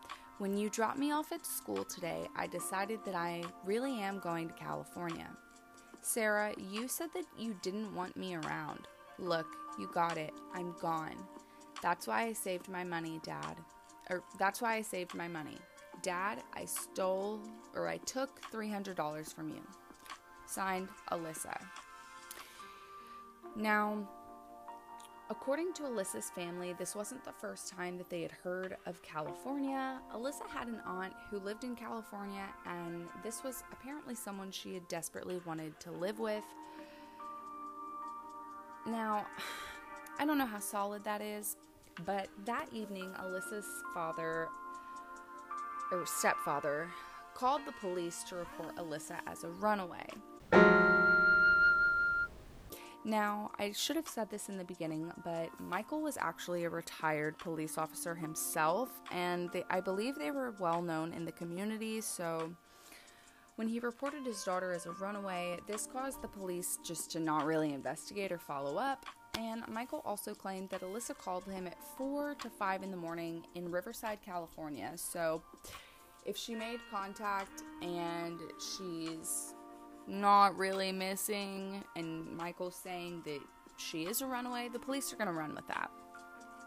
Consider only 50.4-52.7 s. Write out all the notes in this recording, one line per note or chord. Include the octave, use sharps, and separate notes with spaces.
F3 F#3 G#3 F6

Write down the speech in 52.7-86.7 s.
Now, I should have said this in the beginning, but Michael was actually a retired police officer himself, and they, I believe they were well known in the community, so When he reported his daughter as a runaway, this caused the police just to not really investigate or follow up. And Michael also claimed that Alyssa called him at 4 to 5 in the morning in Riverside, California. So if she made contact and she's not really missing, and Michael's saying that she is a runaway, the police are going to run with that.